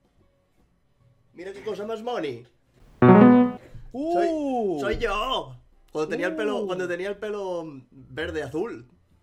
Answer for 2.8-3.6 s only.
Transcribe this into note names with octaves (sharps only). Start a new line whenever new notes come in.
B2
F#3
G#3
B3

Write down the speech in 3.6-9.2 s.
¡Uh! Soy yo. Cuando tenía el pelo, Uh. cuando tenía el pelo verde azul.